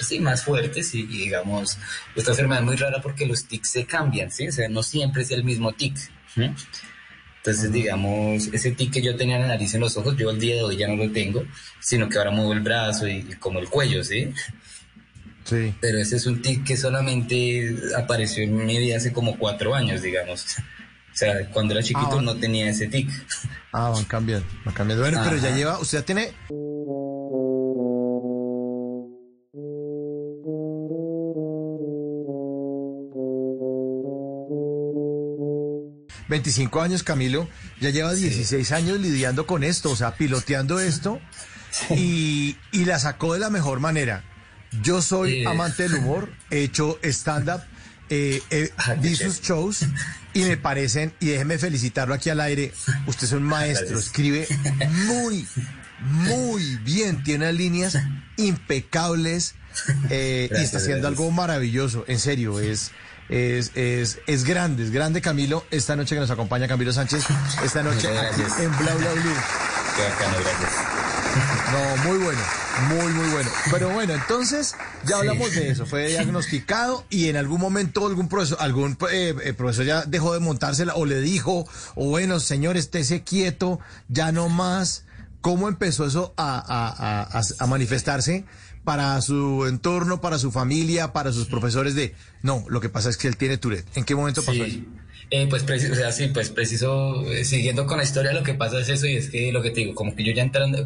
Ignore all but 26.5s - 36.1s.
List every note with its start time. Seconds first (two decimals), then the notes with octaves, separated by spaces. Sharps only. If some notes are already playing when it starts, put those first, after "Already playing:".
Already playing: D3
26.85 C#3
27.30 C3
27.75 B2
28.20 B2
29.55 D3
30.44 D#3
30.89 E3
31.34 D#3
31.79 D3
32.24 C#3
33.13 C3
33.59 C3
34.03 C#3
34.49 D3
34.93 D3
35.38 D3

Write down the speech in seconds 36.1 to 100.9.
25 años, Camilo, ya lleva 16 años lidiando con esto, o sea, piloteando esto y, y la sacó de la mejor manera. Yo soy amante del humor, he hecho stand-up, eh, eh vi sus shows y me parecen, y déjeme felicitarlo aquí al aire, usted es un maestro, escribe muy, muy bien, tiene líneas impecables eh, y está haciendo algo maravilloso, en serio, es... Es, es, es grande, es grande Camilo, esta noche que nos acompaña Camilo Sánchez, esta noche aquí en Bla Bla Blue. Qué bacano, gracias. No, muy bueno, muy, muy bueno. Pero bueno, entonces ya hablamos de eso. Fue diagnosticado y en algún momento algún profesor, algún eh, eh, profesor ya dejó de montársela o le dijo, o bueno, señor, estése quieto, ya no más. ¿Cómo empezó eso a, a, manifestarse para su entorno, para su familia, para sus profesores de, no, lo que pasa es que él tiene Tourette? ¿En qué momento pasó eso? Eh, pues preciso, o sea, sí, pues preciso, eh, siguiendo con la historia, lo que pasa es eso, y es que lo que te digo, como que yo ya entrando,